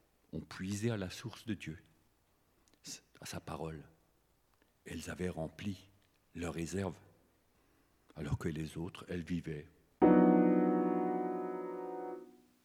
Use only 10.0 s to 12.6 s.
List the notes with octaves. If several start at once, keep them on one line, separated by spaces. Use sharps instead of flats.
F3 F#3 B3 D4 D#4 F#4